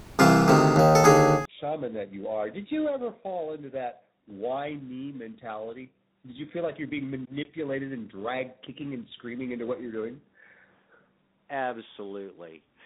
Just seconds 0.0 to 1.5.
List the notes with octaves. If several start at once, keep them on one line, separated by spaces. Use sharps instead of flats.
C2 C3 E3 F4
D2 C3 D#3
D#2 D#3
A4
D#2 D3 G#4